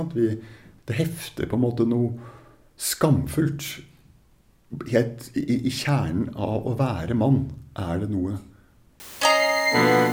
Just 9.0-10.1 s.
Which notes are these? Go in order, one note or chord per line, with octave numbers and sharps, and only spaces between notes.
C#4 D#5 A#5 C7
B2 D3 F3 A#3 B3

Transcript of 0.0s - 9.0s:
Vi, det hefter på en måte noe skamfullt. Helt i, i kjernen av å være mann er det noe